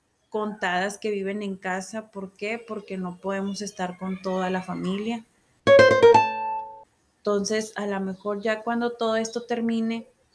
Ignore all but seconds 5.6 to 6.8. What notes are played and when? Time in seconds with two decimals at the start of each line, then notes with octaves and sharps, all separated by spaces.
5.67 C#5
5.79 C5
5.91 C5
6.02 A#4
6.14 A5